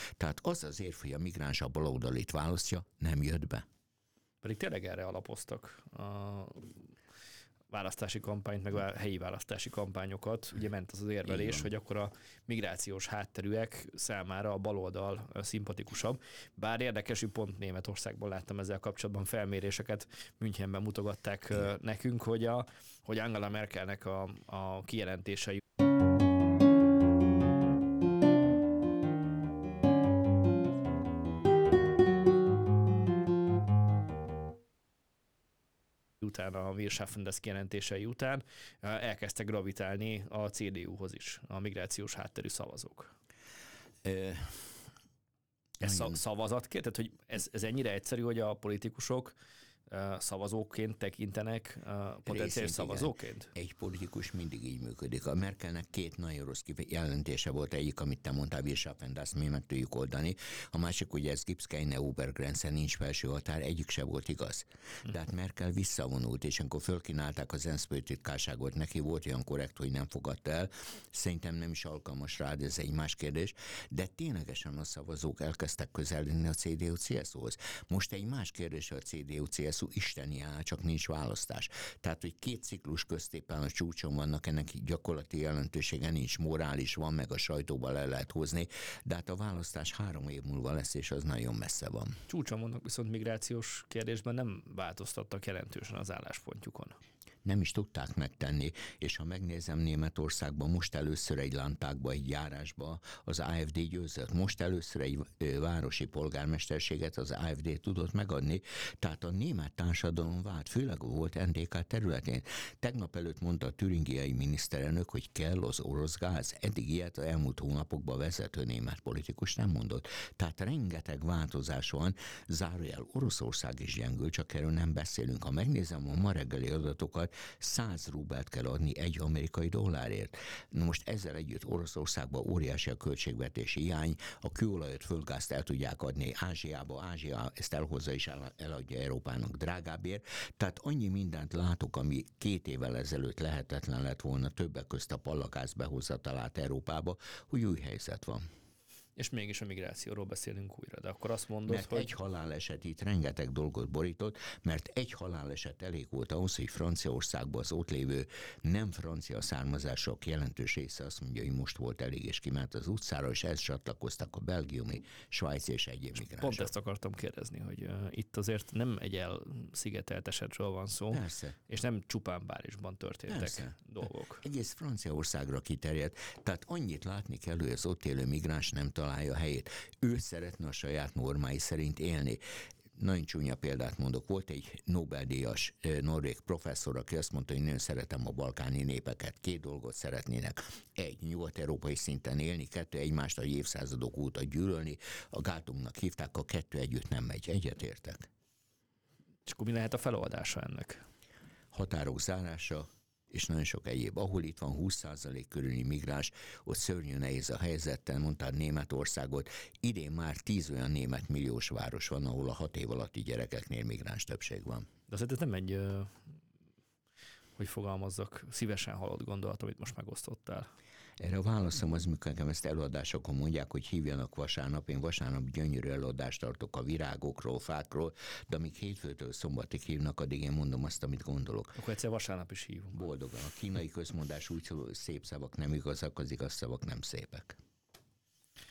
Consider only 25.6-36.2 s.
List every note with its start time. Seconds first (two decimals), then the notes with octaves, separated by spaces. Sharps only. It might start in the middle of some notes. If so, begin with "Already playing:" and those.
25.79 C#3 C#4
26.00 F#2
26.19 F#2 C#4
26.40 E3
26.60 D3 C#4
26.80 F2
27.00 F2
27.20 F#3
27.40 C#3
27.61 D2
27.81 D2
28.01 F3
28.21 C3 D4
28.42 E2
28.62 E2
28.82 F3
29.03 D#3
29.23 D#2
29.43 D#2
29.63 F#3
29.83 D3 C#4
30.03 G2
30.24 G2
30.44 F3
30.64 C3
30.85 E2
31.05 E2
31.25 E3
31.45 D#3 G4
31.65 D#2
31.72 F#4
31.86 D#2
31.99 F#4
32.06 F#3
32.26 D#3 F#4
32.46 G#2
32.66 G#2
32.87 F#3
33.07 F3
33.27 F3
33.47 G#2
33.67 G#2
33.88 D#3
34.09 D#2
34.28 D#2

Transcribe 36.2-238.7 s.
után, a Wirtschaffendes kijelentései után elkezdtek gravitálni a CDU-hoz is, a migrációs hátterű szavazók. Ez szavazatként? Tehát, hogy ez, ez ennyire egyszerű, hogy a politikusok szavazóként tekintenek potenciális szavazóként? Igen. Egy politikus mindig így működik. A Merkelnek két nagyon rossz jelentése volt, egyik, amit te mondtál, Wirtschaffen, de azt mi meg tudjuk oldani. A másik, ugye ez Gips keine Obergrenze, nincs felső határ, egyik se volt igaz. De hát Merkel visszavonult, és amikor fölkínálták az ENSZ titkárságot, neki volt olyan korrekt, hogy nem fogadta el. Szerintem nem is alkalmas rá, de ez egy más kérdés. De ténylegesen a szavazók elkezdtek közeledni a CDU-CSU-hoz. Most egy más kérdés a CDU-CSU hosszú isteni áll, csak nincs választás. Tehát, hogy két ciklus köztépen a csúcson vannak, ennek gyakorlati jelentősége nincs, morális van, meg a sajtóba le lehet hozni, de hát a választás három év múlva lesz, és az nagyon messze van. Csúcson vannak, viszont migrációs kérdésben nem változtattak jelentősen az álláspontjukon nem is tudták megtenni, és ha megnézem Németországban, most először egy lantákba, egy járásba az AFD győzött. Most először egy városi polgármesterséget az AFD tudott megadni, tehát a német társadalom vált, főleg volt NDK területén. Tegnap előtt mondta a türingiai miniszterelnök, hogy kell az orosz gáz. Eddig ilyet a elmúlt hónapokban vezető német politikus nem mondott. Tehát rengeteg változás van, zárójel Oroszország is gyengül, csak erről nem beszélünk. Ha megnézem a ma reggeli adatokat, 100 rubelt kell adni egy amerikai dollárért. Na most ezzel együtt Oroszországban óriási a költségvetési hiány, a kőolajat, földgázt el tudják adni Ázsiába, Ázsia ezt elhozza és eladja Európának drágábbért. Tehát annyi mindent látok, ami két évvel ezelőtt lehetetlen lett volna többek közt a pallakász behozatalát Európába, hogy új helyzet van és mégis a migrációról beszélünk újra. De akkor azt mondod, mert hogy... egy haláleset itt rengeteg dolgot borított, mert egy haláleset elég volt ahhoz, hogy Franciaországban az ott lévő nem francia származások jelentős része azt mondja, hogy most volt elég, és kiment az utcára, és ezt csatlakoztak a belgiumi, svájci és egyéb migránsok. Pont ezt akartam kérdezni, hogy uh, itt azért nem egy elszigetelt esetről van szó, Persze. és nem csupán Párizsban történtek Persze. dolgok. Egész Franciaországra kiterjedt, tehát annyit látni kell, hogy az ott élő migráns nem találja helyét. Ő szeretne a saját normái szerint élni nagyon csúnya példát mondok. Volt egy Nobel-díjas norvég professzor, aki azt mondta, hogy nagyon szeretem a balkáni népeket. Két dolgot szeretnének. Egy, nyugat-európai szinten élni, kettő, egymást a évszázadok óta gyűlölni. A gátunknak hívták, a kettő együtt nem megy. Egyetértek. És akkor mi lehet a feloldása ennek? Határok zárása, és nagyon sok egyéb. Ahol itt van 20% körüli migráns, ott szörnyű nehéz a helyzettel, mondtad Németországot. Idén már 10 olyan német milliós város van, ahol a hat év alatti gyerekeknél migráns többség van. De azért ez nem egy, hogy fogalmazzak, szívesen halott gondolat, amit most megosztottál. Erre a válaszom az, mikor nekem ezt előadásokon mondják, hogy hívjanak vasárnap. Én vasárnap gyönyörű előadást tartok a virágokról, fákról, de amíg hétfőtől szombatig hívnak, addig én mondom azt, amit gondolok. Akkor egyszer vasárnap is hívunk. Boldogan. A kínai közmondás úgy szól, hogy szép szavak nem igazak, az igaz szavak nem szépek